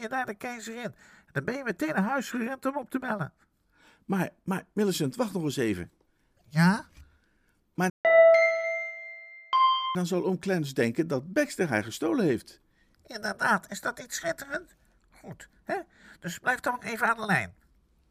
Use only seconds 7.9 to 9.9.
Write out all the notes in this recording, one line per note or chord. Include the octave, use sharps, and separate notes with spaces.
E5
C7
C6